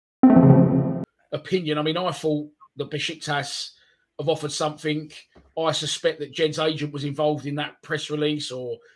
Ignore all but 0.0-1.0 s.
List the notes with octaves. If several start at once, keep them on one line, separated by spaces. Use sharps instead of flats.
C4
A3
F3
C#3
F3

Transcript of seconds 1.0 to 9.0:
opinion, I mean, I thought the Besiktas have offered something. I suspect that Jed's agent was involved in that press release, or